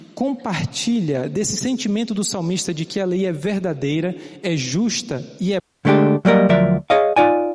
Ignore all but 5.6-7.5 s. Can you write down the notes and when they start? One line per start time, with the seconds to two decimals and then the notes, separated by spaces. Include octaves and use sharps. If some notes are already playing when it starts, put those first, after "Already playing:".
5.85 D3 G#3 A3 D4 G4
6.25 F#3 G3 A#3 A#4 D#5
6.49 D2 F3 F#3 A#4 D5 E5
6.90 G#4 C#5 D#5 F5
7.16 D#4 F4 D5 G#5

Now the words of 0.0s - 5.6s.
compartilha desse sentimento do salmista de que a lei é verdadeira, é justa e é